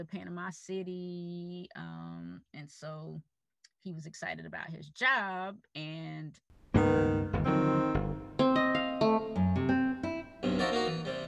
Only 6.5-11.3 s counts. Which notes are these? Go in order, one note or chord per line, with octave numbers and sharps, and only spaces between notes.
C#2 G2 D#3 A#3 B3
G1 D#2
D3 D#3 F3 F#3 C4
G1
C4
D#5
F5
A3
F#2
C3
C4
E4
B1 G2 C3
F3 D#4 E4 F#4 A#4 D5
A#3 D#4 F#4 A#4
E3
C3 G3